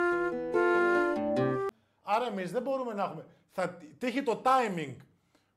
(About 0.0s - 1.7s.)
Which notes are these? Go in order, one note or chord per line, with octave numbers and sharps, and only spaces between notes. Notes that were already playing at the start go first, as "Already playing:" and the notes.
Already playing: F4
E3
B3
F4 A4
G3
D4
A2
C3 G4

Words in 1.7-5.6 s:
Άρα εμείς δεν μπορούμε να έχουμε. Θα τύχει το timing